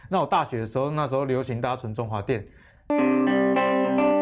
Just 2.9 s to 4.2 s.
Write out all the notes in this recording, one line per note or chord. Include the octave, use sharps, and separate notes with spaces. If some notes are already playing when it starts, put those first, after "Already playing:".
Already playing: D4
C3
G3
G3 C4
C3
D4